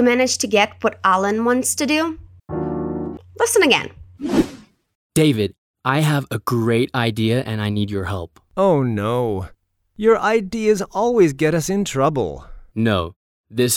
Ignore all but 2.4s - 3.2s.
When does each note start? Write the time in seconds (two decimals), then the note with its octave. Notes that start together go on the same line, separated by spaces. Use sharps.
2.49 D#2 D#3 F#3 D4 F4
3.01 F4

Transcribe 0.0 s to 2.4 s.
you manage to get what Alan wants to do?